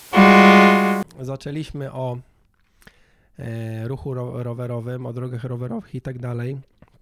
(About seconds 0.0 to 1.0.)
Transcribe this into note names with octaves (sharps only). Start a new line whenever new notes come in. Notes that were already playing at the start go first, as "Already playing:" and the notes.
G3 G#3 F4 F#4